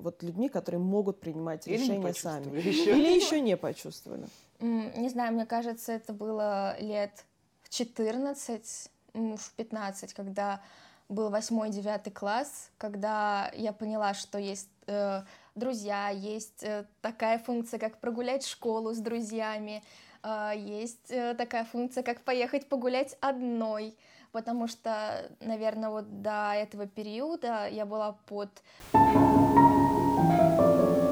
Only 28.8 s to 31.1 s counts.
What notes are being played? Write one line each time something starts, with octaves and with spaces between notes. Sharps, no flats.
C#2 A5
C#2
C#2
C#3 A#5
C#3
C#3
E3 G5
F5
E3 E5
F2 D5
F2 C#5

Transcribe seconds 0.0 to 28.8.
Вот людьми, которые могут принимать Или решения сами. Еще. Или еще не почувствовали? Не знаю, мне кажется, это было лет в 14, в 15, когда был восьмой, девятый класс, когда я поняла, что есть э, друзья, есть э, такая функция, как прогулять школу с друзьями, э, есть э, такая функция, как поехать погулять одной потому что, наверное, вот до этого периода я была под